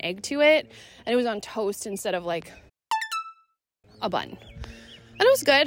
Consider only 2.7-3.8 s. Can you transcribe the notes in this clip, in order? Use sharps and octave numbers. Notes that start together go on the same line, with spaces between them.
A5
A6
E6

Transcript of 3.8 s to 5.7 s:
a bun. And it was good.